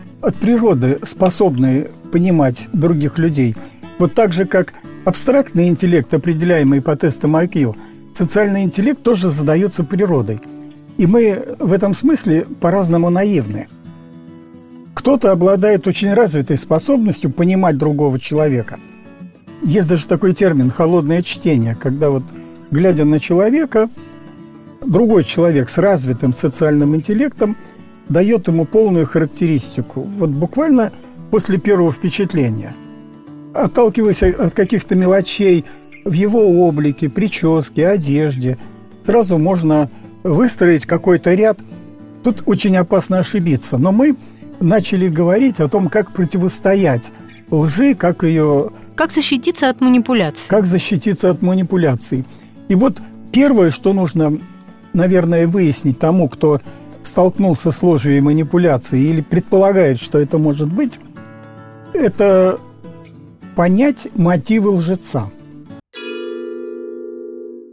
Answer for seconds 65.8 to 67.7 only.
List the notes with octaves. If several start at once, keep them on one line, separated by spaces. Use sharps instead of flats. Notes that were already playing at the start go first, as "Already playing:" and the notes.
B3 D4 F4 G#4 A4 B4